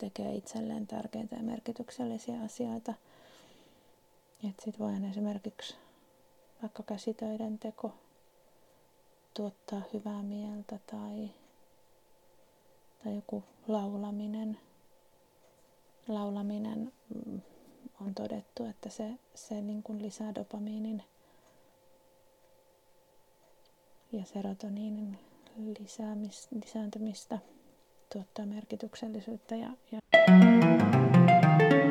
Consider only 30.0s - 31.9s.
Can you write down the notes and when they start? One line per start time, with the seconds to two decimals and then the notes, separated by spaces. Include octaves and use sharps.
30.14 E5
30.27 F#3
30.42 A#3
30.62 E3
30.80 G#2
30.93 C3
31.14 F3
31.28 F5
31.43 D#3
31.60 A4
31.71 C#4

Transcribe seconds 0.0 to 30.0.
tekee itselleen tärkeitä ja merkityksellisiä asioita. Sitten voidaan esimerkiksi vaikka käsitöiden teko tuottaa hyvää mieltä tai, tai joku laulaminen. Laulaminen mm, on todettu, että se, se niin kuin lisää dopamiinin ja serotoniinin lisäämis, lisääntymistä, tuottaa merkityksellisyyttä ja, ja